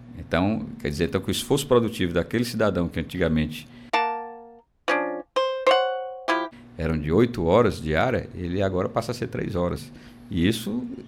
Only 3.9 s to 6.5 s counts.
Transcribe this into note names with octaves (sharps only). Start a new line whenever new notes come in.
A#3 F#5 A5
F3 C#4 D4
C5
C5 C#5 F#5
F3 E4 G4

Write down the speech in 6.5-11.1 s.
eram de 8 horas diária, ele agora passa a ser 3 horas. E isso,